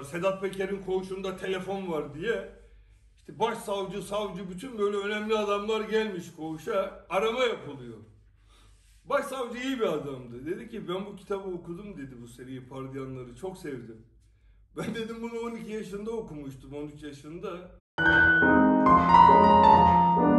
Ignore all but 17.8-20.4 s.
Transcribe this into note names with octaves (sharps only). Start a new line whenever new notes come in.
E3 F#6
G6
F#6
G#3 C4 D#4
F3 C6
A#5
B5
G#3 C#4
A#5
A5
F3 A#5
G#3 B3 D4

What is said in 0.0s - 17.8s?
Sedat Peker'in koğuşunda telefon var diye. İşte başsavcı, savcı bütün böyle önemli adamlar gelmiş koğuşa. Arama yapılıyor. Başsavcı iyi bir adamdı. Dedi ki ben bu kitabı okudum dedi bu seriyi Pardiyanları. Çok sevdim. Ben dedim bunu 12 yaşında okumuştum 13 yaşında.